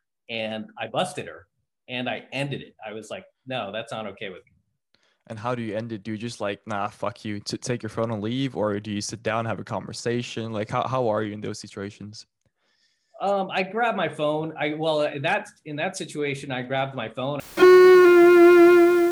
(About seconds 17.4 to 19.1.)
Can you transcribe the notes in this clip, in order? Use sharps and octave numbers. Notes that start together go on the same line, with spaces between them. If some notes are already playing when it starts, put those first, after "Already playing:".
F#4
F4